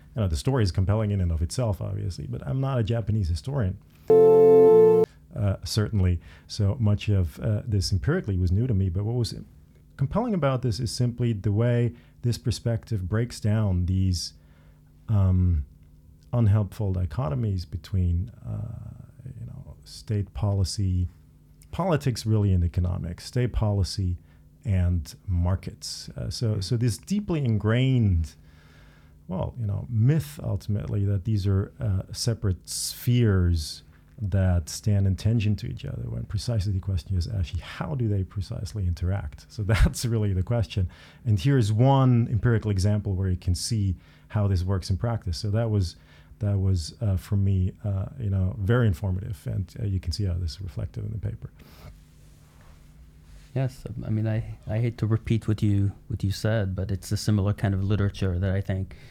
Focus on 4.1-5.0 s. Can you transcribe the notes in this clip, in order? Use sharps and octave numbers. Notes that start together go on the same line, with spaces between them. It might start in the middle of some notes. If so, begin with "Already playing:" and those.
Already playing: F2 C3 F3 F4 A4
A#2 F3 A#3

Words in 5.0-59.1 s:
Uh, certainly, so much of uh, this empirically was new to me. But what was compelling about this is simply the way this perspective breaks down these um, unhelpful dichotomies between, uh, you know, state policy, politics, really, and economics, state policy, and markets. Uh, so, so this deeply ingrained, well, you know, myth ultimately that these are uh, separate spheres that stand in tension to each other. When precisely the question is actually how do they precisely interact? So that's really the question. And here's one empirical example where you can see how this works in practice. So that was that was uh, for me, uh, you know, very informative, and uh, you can see how this is reflected in the paper. Yes, I mean, I, I hate to repeat what you what you said, but it's a similar kind of literature that I think